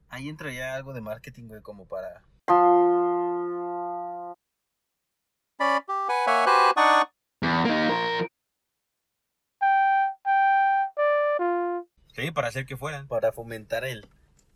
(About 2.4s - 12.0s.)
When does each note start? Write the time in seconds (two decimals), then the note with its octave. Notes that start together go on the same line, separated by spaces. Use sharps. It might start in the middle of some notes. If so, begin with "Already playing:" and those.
2.48 F3 C6
5.60 C#4 D5 B5
5.88 G4
6.09 B4 F#5 G#5
6.27 A#3 C#5 E5 F#5 G#5
6.46 F#4 G4 B4 C5 G#5 F#6
6.77 D4 D#4 D5 F#5 C#6 D#6
7.43 E2
7.65 A#3 D#4
7.88 F3 A#4
9.62 G5
10.27 G5
10.98 D5
11.39 F4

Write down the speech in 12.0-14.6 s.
Sí, para hacer que fueran. para fomentar el,